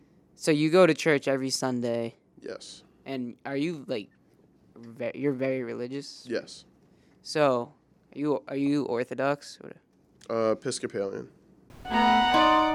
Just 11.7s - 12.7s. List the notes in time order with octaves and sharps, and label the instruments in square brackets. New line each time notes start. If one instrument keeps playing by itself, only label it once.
[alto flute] A3 [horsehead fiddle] B3 A#5 [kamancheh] F#5
[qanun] D#4 [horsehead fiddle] D5 [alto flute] C6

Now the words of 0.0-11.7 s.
so you go to church every Sunday, Yes. and are you like, ve- you're very religious? Yes. So, are you are you Orthodox? Uh, Episcopalian.